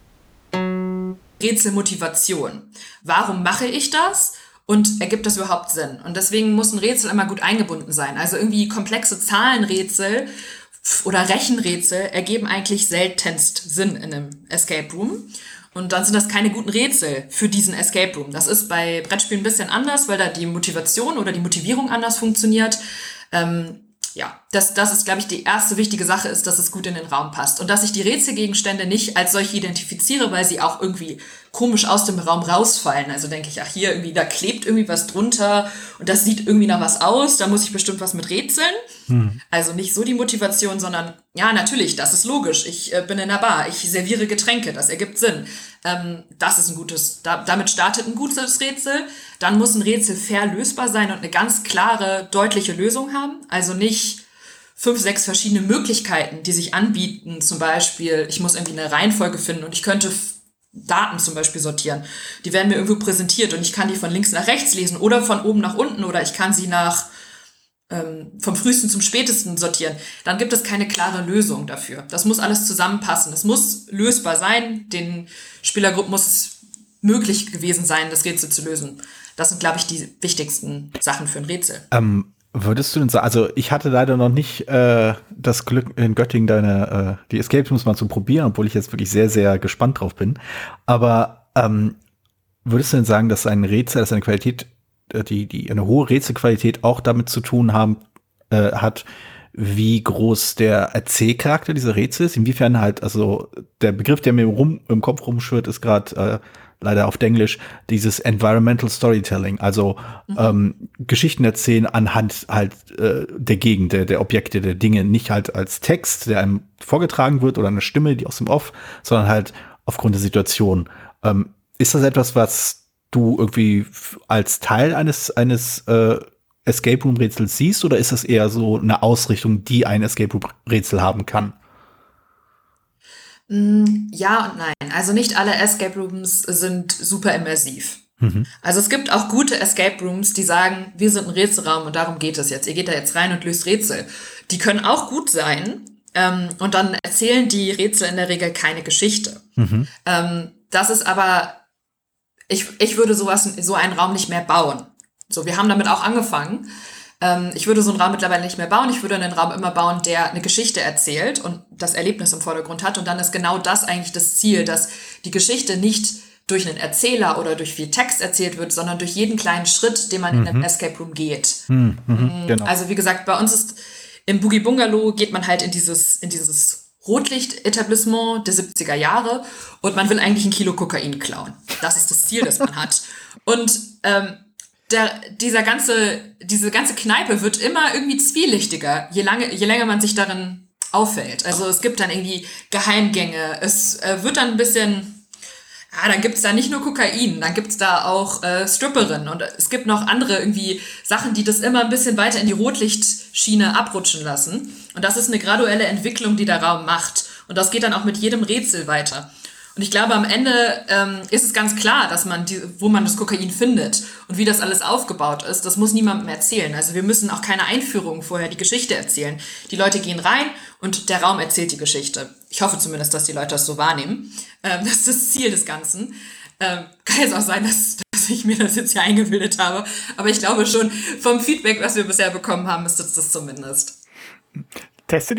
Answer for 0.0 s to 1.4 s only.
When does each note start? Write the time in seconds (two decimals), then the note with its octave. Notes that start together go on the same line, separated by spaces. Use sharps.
0.53 F#3